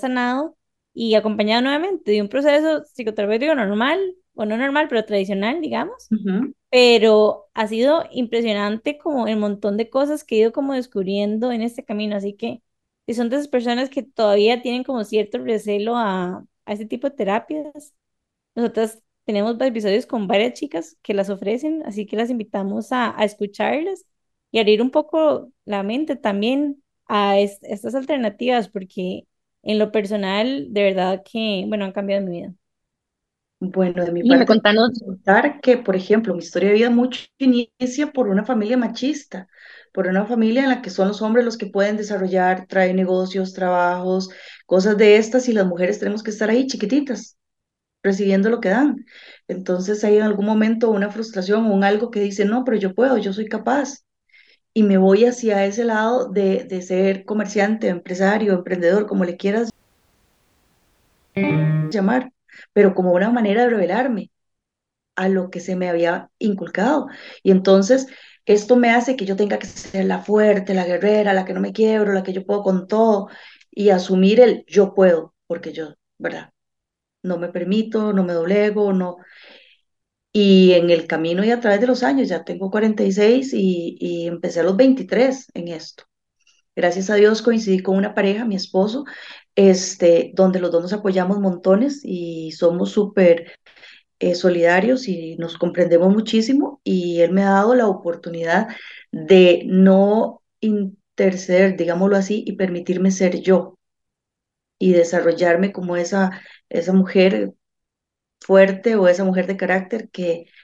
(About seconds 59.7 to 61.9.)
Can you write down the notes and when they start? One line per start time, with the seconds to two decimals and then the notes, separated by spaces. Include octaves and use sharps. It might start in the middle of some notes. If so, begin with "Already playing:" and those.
61.37 G3
61.43 D4
61.50 D#3